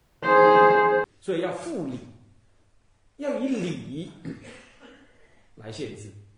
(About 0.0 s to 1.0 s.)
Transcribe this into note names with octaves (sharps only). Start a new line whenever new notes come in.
G#4 C5